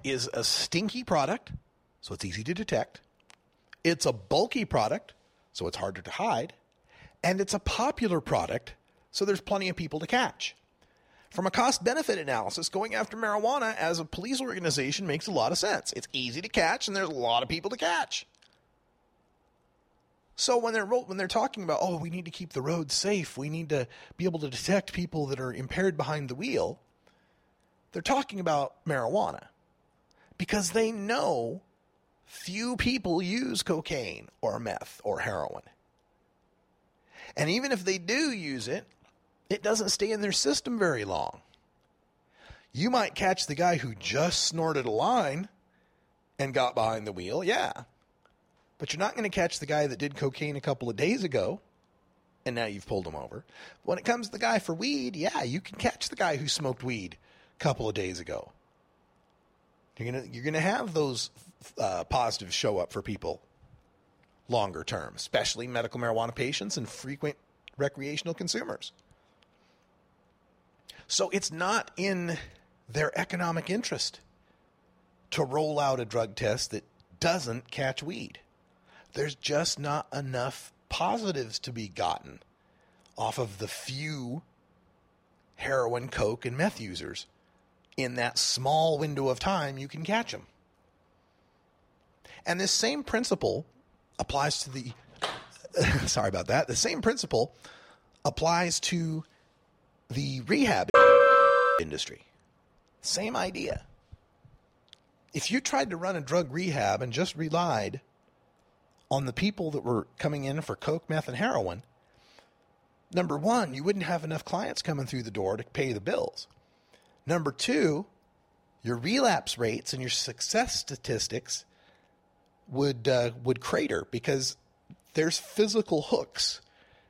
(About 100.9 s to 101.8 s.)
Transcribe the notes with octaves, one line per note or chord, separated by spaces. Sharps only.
B4 C#5 C6 D6 E6 G6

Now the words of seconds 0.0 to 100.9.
is a stinky product, so it's easy to detect. It's a bulky product, so it's harder to hide, and it's a popular product, so there's plenty of people to catch. From a cost benefit analysis, going after marijuana as a police organization makes a lot of sense. It's easy to catch, and there's a lot of people to catch. So when they're when they're talking about, oh, we need to keep the roads safe, we need to be able to detect people that are impaired behind the wheel, they're talking about marijuana because they know few people use cocaine or meth or heroin. And even if they do use it, it doesn't stay in their system very long. You might catch the guy who just snorted a line and got behind the wheel, yeah. But you're not going to catch the guy that did cocaine a couple of days ago and now you've pulled him over. When it comes to the guy for weed, yeah, you can catch the guy who smoked weed a couple of days ago. You're gonna you're gonna have those uh, positives show up for people longer term, especially medical marijuana patients and frequent recreational consumers. So it's not in their economic interest to roll out a drug test that doesn't catch weed. There's just not enough positives to be gotten off of the few heroin, coke, and meth users in that small window of time you can catch them. And this same principle applies to the sorry about that. The same principle applies to the rehab